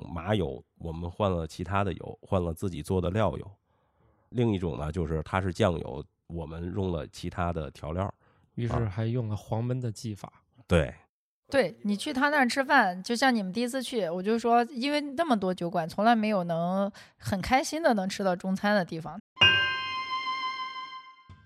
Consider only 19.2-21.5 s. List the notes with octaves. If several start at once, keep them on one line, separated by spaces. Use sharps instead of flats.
C6 G6 D#7 F7